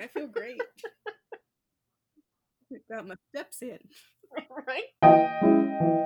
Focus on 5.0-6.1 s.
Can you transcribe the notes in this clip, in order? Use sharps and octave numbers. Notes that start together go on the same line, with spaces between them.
E3 D#5 G5
G#3 C#4 E4
E3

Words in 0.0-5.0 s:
that." I feel great. Got my steps in. right?